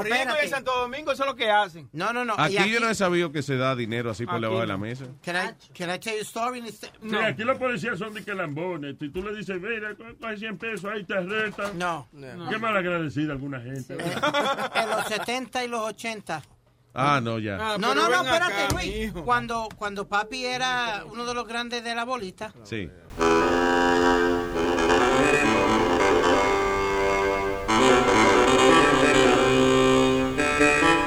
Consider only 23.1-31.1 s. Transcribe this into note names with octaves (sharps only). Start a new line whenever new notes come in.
E2
F2
E2
F2
E2
F2
B2
C3
D3
D3
A2
G2
A2
F2
F2
G2
F2
F2
G2
A2
C3
B2
G2
A2
G2
B2
C3
C3
E3
D3
C3
D3
C3
B2
C3
D3
D3
E3